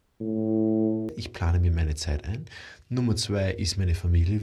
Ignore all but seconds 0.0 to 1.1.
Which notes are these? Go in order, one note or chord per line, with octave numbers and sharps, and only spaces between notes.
A2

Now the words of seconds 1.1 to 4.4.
ich plane mir meine Zeit ein. Nummer zwei ist meine Familie